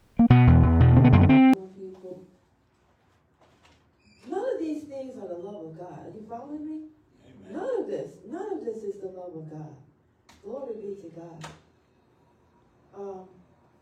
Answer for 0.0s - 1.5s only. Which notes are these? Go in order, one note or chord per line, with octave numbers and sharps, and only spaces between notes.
A#3
B2 B3
E2
E2
B2
D3 C4
B3
F#2 A#3
B3
C4